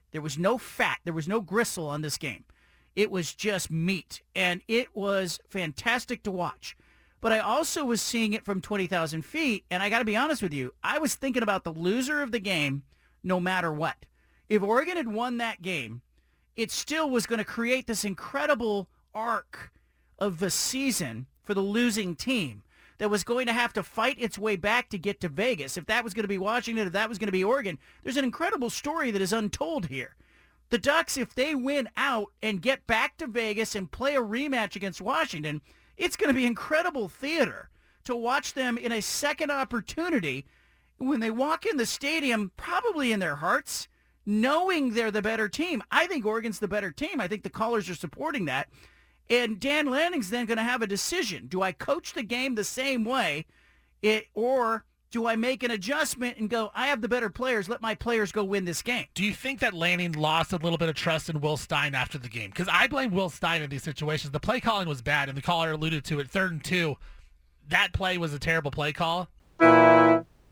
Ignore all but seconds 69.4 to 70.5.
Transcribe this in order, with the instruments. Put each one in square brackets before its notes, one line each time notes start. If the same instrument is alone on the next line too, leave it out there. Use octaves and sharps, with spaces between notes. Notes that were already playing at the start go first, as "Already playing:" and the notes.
[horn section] A#2 E3 E4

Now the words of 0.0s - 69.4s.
There was no fat. There was no gristle on this game. It was just meat and it was fantastic to watch. But I also was seeing it from 20,000 feet and I got to be honest with you, I was thinking about the loser of the game no matter what. If Oregon had won that game, it still was going to create this incredible arc of the season for the losing team that was going to have to fight its way back to get to Vegas. If that was going to be Washington, if that was going to be Oregon, there's an incredible story that is untold here. The Ducks, if they win out and get back to Vegas and play a rematch against Washington, it's going to be incredible theater to watch them in a second opportunity when they walk in the stadium, probably in their hearts, knowing they're the better team. I think Oregon's the better team. I think the callers are supporting that. And Dan Lanning's then going to have a decision. Do I coach the game the same way it, or do I make an adjustment and go, I have the better players. Let my players go win this game. Do you think that Lanning lost a little bit of trust in Will Stein after the game? Because I blame Will Stein in these situations. The play calling was bad, and the caller alluded to it. Third and two, that play was a terrible play call.